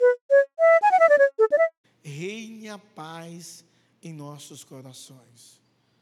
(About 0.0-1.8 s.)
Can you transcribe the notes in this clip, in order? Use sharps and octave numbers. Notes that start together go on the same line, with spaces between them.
B4
C#5
E5
G#5
F#5
E5
D5
C#5
A4
D5
E5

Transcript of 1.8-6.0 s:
reine a paz em nossos corações.